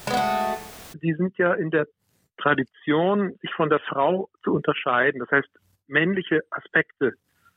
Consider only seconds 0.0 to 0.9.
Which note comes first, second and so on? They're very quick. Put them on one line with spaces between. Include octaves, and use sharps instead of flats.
G#3 B3 F#4 A3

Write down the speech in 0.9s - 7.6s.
die sind ja in der Tradition sich von der Frau zu unterscheiden das heißt männliche Aspekte,